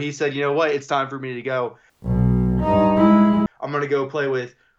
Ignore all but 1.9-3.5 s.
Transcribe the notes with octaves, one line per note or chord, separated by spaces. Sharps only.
B1 B2
G2 D#4
G#3 E4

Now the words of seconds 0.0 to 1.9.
he said, "You know what? It's time for me to go.